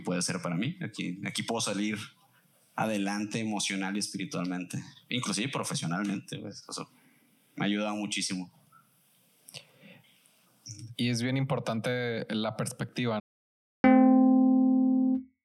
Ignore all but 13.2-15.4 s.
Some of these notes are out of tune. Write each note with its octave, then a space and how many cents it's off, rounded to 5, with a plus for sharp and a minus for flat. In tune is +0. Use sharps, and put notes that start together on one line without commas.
A3 +0 C4 -10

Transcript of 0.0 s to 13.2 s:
puede ser para mí, aquí, aquí puedo salir adelante emocional y espiritualmente, inclusive profesionalmente, pues, me ha ayudado muchísimo. Y es bien importante la perspectiva,